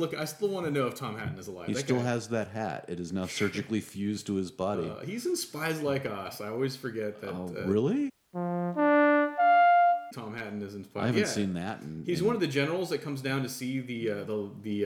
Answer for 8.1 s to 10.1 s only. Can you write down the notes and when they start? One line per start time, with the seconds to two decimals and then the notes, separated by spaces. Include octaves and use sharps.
8.35 F3
8.76 D4
9.39 F5